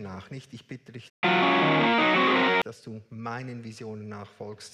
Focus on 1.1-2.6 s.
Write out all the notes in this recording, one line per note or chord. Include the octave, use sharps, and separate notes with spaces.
F#3 F4
C#4
D#3
A#3
F#3 D#4
C4 F#4
G#4
F#3 A#4